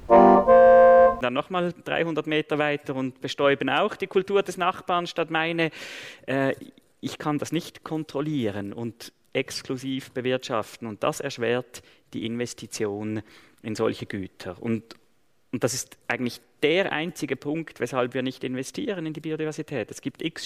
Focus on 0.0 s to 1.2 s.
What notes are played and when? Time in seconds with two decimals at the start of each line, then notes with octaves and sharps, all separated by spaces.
0.11 G3 B3 F4 A#4 D5
0.48 A#3 C5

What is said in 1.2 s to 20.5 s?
dann nochmal 300 Meter weiter und bestäuben auch die Kultur des Nachbarn statt meine. Äh, ich kann das nicht kontrollieren und exklusiv bewirtschaften. Und das erschwert die Investition in solche Güter. Und, und das ist eigentlich der einzige Punkt, weshalb wir nicht investieren in die Biodiversität. Es gibt x